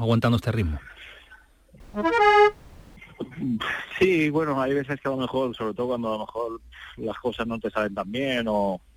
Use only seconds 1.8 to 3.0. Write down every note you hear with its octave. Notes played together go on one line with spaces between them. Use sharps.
G#3
E4
A#4
G#4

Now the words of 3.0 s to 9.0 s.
Sí, bueno, hay veces que a lo mejor, sobre todo cuando a lo mejor las cosas no te salen tan bien o,